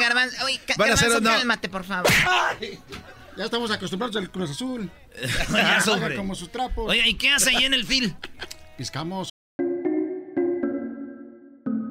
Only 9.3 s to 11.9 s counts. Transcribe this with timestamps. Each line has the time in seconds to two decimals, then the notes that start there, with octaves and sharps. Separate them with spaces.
9.59 C#4 F4
9.85 D#4 F#4
10.37 C#4 F4
10.63 A#3 C#4
11.66 A3 C4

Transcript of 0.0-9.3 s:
Garbanzo. Oye, Garbanzo, una- cálmate, por favor. Ya estamos acostumbrados al Cruz Azul. Ya, Haga sobre. como sus trapos. Oye, ¿y qué hace ahí en el fil? Piscamos,